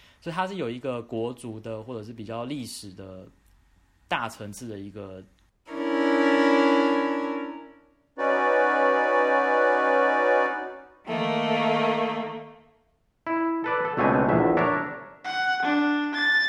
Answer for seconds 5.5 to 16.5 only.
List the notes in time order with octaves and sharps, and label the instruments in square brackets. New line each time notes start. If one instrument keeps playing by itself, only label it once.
[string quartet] C#4 D4 E4 A#4
[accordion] C#4 D#4 F#4 B4 D5
[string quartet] D#3 A3 A#3
[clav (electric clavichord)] E4
A4 B4 D5
A4
C#2 B2 A3 C4 D4 G#5
A#1 E2 E5
D4 A#4 C#5 E5
[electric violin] F#5
D4
A6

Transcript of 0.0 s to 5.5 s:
所以它是有一个国族的或者是比较历史的大层次的一个